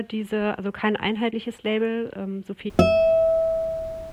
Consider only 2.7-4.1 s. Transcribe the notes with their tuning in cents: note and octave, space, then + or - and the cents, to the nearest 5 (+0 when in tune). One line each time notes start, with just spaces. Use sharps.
E5 -20